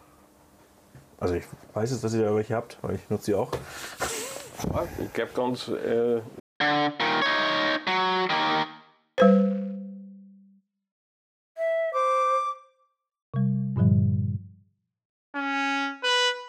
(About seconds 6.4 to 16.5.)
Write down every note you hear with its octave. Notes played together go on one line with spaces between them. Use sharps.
D3
A#2 D#3
D#4 C#5
F#3
D#3 A#3
G3 B4 C5
E5
C5 D6
C3 G3
G2 A#2 D3 F3 G3
C#4
B4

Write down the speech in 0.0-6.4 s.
Also ich weiß jetzt, dass ihr da welche habt, weil ich nutze sie auch. Ja, ich glaube ganz äh,